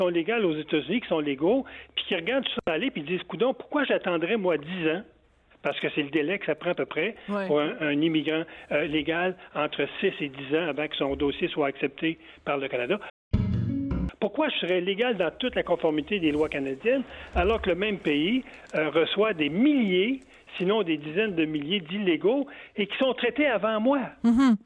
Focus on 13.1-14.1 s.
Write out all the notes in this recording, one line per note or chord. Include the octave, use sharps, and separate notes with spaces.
F#2 A#2 G#3
F#2 A#2 E3
C#4
B1 B2 D3 F3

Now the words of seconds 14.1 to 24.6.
Pourquoi je serais légal dans toute la conformité des lois canadiennes alors que le même pays euh, reçoit des milliers, sinon des dizaines de milliers d'illégaux et qui sont traités avant moi?